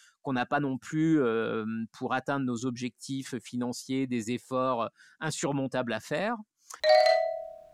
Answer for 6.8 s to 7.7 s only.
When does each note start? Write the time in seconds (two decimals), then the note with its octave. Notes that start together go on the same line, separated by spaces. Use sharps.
6.84 D#5
6.89 F#5
6.95 E5
7.00 F#5
7.06 E5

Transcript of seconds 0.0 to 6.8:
qu'on n'a pas non plus euh, pour atteindre nos objectifs financiers des efforts insurmontables à faire.